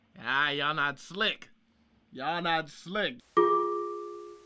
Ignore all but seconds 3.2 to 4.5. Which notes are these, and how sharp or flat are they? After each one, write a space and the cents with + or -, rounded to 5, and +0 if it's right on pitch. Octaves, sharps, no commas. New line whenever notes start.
F4 +5 G#4 +0 D6 +0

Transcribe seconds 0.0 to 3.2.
y'all not slick. Y'all not slick.